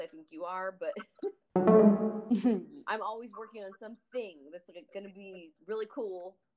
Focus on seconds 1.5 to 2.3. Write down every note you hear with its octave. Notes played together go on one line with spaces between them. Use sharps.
F#3
A3
G#3